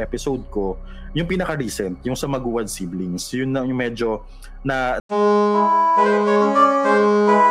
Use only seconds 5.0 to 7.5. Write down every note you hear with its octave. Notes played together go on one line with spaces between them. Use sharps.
G#3
E4
G#3 B4
C5
B4
C#5
C#4
D5
G#3 C5
E4 B4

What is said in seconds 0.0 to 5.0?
episode ko, yung pinaka-recent, yung sa Maguwad Siblings, yun na yung medyo na,